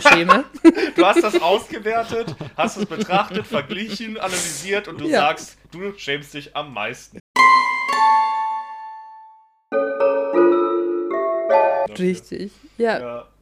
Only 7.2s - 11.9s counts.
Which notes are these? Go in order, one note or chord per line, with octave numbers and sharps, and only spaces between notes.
B5 C6
C#5 A5
C#4 A4 C#5
G#4 A#4 C#5 A#5
D4 F4 A4 A#4 C5
E6
G4 E5
G#4 C#5 D#5 F5 G5 A5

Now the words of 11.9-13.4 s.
Dafür. Richtig. Ja, Ja.